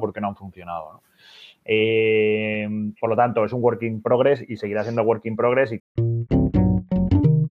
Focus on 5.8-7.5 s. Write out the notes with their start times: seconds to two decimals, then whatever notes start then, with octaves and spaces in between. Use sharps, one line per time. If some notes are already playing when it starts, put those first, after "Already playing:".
5.98 A#2
6.31 A1 D2 F#3 C4
6.54 B1 G2 A#2 F#3
6.91 F1 F#3
7.11 F#2 C4 D4
7.23 C3 D#3